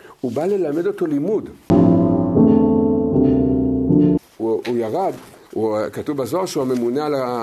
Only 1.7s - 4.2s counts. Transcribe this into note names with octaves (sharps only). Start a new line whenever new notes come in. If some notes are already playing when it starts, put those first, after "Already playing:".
Already playing: A1 G2 F3 C4 E4
E2 D3 A3 C4
D2 C3 G3 A#3
D2 D3 F3 A#3